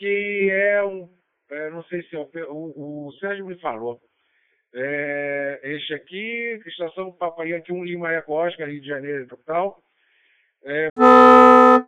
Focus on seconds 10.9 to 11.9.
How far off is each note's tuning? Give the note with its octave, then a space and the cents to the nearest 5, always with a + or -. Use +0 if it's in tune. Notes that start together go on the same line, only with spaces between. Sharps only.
B3 +35 A4 +0